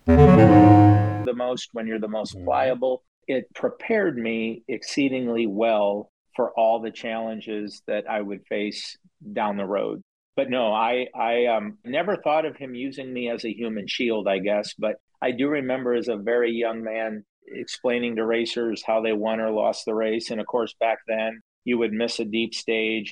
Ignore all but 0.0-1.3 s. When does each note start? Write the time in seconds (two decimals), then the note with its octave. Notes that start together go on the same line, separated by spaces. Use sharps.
0.08 E2
0.17 D3
0.27 F#3
0.36 A2
0.46 G#2